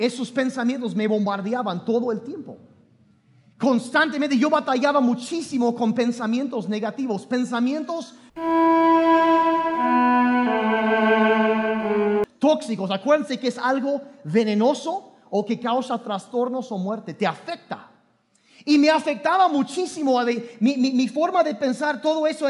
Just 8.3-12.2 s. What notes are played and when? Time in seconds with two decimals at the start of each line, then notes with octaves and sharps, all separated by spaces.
8.40 E4
9.78 B3
10.46 A3
11.82 G#3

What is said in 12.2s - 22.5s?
tóxicos. Acuérdense que es algo venenoso o que causa trastornos o muerte, te afecta. Y me afectaba muchísimo mi, forma de pensar todo eso.